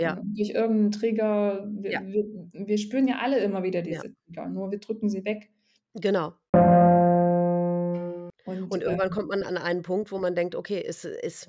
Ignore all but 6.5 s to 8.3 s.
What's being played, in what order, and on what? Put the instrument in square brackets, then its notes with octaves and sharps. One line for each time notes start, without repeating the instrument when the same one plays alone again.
[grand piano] F3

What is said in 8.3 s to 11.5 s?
Und, und irgendwann ähm, kommt man an einen Punkt, wo man denkt, okay, es, es